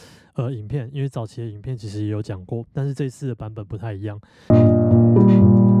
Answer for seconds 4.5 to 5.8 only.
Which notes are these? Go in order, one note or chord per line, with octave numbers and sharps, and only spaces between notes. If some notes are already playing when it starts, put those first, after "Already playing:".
Already playing: G2 A#2 D#5
A#2
A#2
G3
A#2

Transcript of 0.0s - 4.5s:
呃影片，因为早期的影片其实也有讲过，但是这次的版本不太一样。